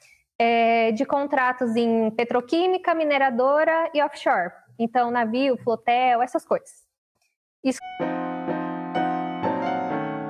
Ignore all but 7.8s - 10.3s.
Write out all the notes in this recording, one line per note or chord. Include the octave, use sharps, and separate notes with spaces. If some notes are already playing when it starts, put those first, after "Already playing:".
Already playing: F#5
F3 C4 D#4
F3 C4 D#4
F3 C4 D#4 F#5
A#2 F#3 C4 D#4 A5
F5
F#5
D#3 A3 C#4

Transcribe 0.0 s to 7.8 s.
É, de contratos em petroquímica, mineradora e offshore. Então, navio, flotel, essas coisas. Isso